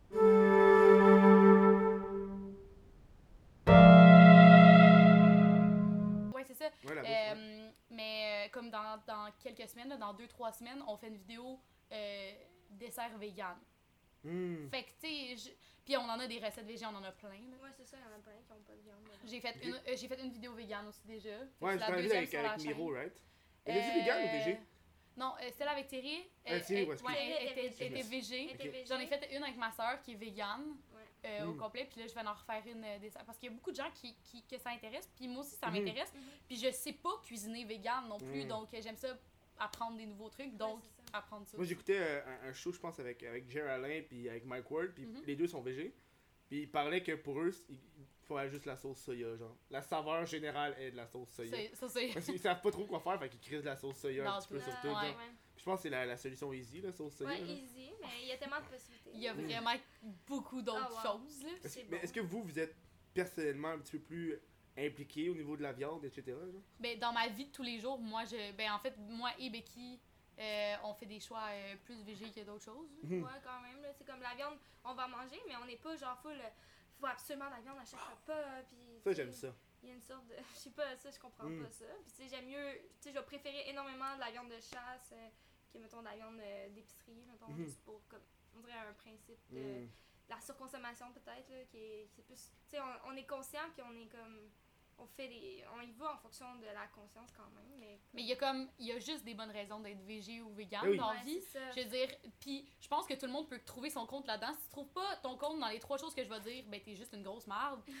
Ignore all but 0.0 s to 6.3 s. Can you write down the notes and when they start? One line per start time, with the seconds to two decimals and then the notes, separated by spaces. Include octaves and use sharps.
0.14 G3 A4
3.67 B2 F3 G#3 G#4 A#4 D5 E5 F5